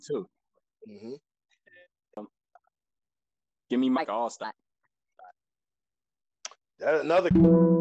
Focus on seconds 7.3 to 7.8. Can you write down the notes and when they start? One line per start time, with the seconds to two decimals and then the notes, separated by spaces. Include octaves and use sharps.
7.31 F#3
7.35 E4
7.40 F3
7.44 B4